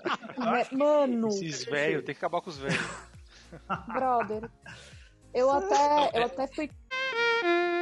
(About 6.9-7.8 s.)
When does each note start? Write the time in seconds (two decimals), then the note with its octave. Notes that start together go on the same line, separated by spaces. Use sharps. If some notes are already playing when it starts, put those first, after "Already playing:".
Already playing: C5
7.15 A#4
7.45 F4